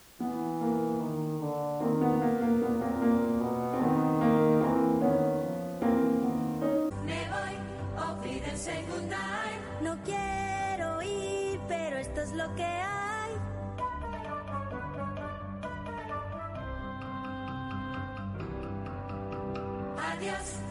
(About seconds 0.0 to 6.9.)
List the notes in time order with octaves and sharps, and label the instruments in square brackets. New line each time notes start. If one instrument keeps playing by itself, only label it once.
[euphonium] E3 [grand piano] B3
[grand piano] A#3
[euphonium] D#3
D3
[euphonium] D#3 [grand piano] A#3 C4
[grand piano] B3
A#3
A#3
[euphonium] A#2 [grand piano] B3
[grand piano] A#3 C4
A#3
[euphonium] B2
[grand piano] C4
[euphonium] D#3 [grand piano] B3
[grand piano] A#3
[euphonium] E3 [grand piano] A#3 C4
[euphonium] D#3 [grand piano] B3 C#4
[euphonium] F3
[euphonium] E3 [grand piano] A#3 C4
[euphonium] D#3 [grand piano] B3
[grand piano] C#4 D#4